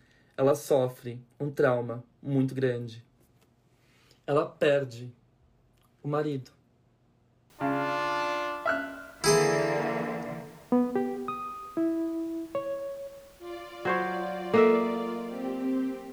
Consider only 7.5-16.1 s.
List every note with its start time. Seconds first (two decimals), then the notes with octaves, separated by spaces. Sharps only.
7.61 C#3 D4 F4
8.66 E5 F6 F#6
9.24 D3 E3 A#3 E4 G#4 C6
10.72 B3
10.96 G4
11.28 D#6
11.77 E4
12.55 C#5
13.39 F4 D5
13.85 F#3 C5 C#5
14.54 A#3 A4 D#5 E5
15.28 C4 G4